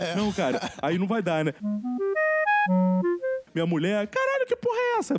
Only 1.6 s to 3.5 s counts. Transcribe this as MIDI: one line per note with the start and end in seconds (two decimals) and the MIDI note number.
1.61 1.77 56
1.83 1.95 59
1.99 2.16 67
2.16 2.43 75
2.46 2.65 80
2.68 2.98 54
3.03 3.14 65
3.22 3.36 72